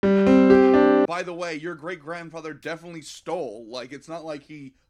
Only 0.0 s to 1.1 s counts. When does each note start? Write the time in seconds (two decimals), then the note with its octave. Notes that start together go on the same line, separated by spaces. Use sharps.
0.03 G3
0.26 C4
0.50 G4
0.74 D4